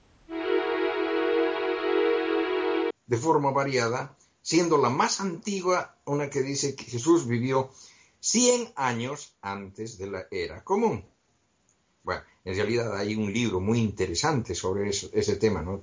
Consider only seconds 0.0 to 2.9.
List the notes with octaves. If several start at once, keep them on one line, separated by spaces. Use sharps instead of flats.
E4 F#4 G#4 A#4